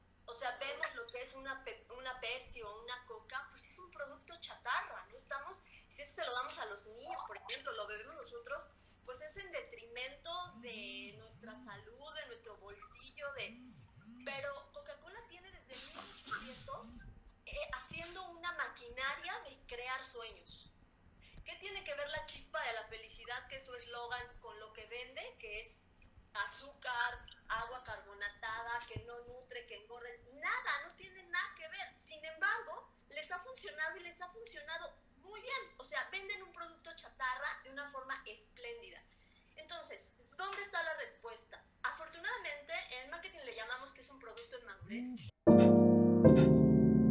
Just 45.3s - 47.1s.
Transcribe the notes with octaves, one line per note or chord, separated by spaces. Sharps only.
G#2 F3 A#3 D5
D2 C3 D#3 F#3 C5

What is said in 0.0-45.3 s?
o sea, vemos lo que es una, una Pepsi o una Coca, pues es un producto chatarra, ¿no? Estamos, si eso se lo damos a los niños, por ejemplo, lo bebemos nosotros, pues es en detrimento de nuestra salud, de nuestro bolsillo, de... Pero Coca-Cola tiene desde 1800 eh, haciendo una maquinaria de crear sueños. ¿Qué tiene que ver la chispa de la felicidad, que es su eslogan, con lo que vende, que es azúcar, agua carbonatada, que no nutre, que engorda? Nada, no tiene nada que ver. Sin embargo, les ha funcionado y les ha funcionado muy bien. O sea, venden un producto chatarra de una forma espléndida. Entonces, ¿dónde está la respuesta? Afortunadamente, en el marketing le llamamos que es un producto en madurez.